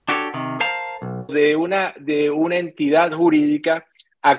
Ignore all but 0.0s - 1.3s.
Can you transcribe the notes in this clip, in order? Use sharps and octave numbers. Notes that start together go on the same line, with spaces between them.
D4 F#4 G4 A4 B4 C#5
C3 D#3
A#4 C5 F5 A5 A#5
B1